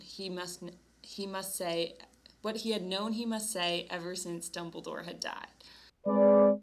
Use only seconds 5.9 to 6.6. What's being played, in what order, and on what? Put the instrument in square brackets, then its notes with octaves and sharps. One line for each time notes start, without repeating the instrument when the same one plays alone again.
[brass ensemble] G#3 C4 G#4 B4 D5